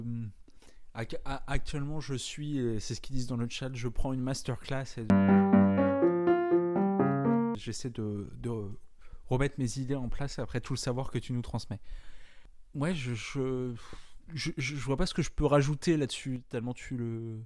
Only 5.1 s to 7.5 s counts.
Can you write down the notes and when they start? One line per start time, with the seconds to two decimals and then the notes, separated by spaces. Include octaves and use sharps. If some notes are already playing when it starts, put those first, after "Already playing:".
Already playing: G2
5.28 G3
5.53 G2
5.77 C#4
6.02 F3
6.27 F4
6.51 F3
6.76 G3
6.99 C#3
7.25 A#3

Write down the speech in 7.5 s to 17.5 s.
j'essaie de, remettre mes idées en place après tout le savoir que tu nous transmets. Ouais, je, je, je, je vois pas ce que je peux rajouter là-dessus, tellement tu.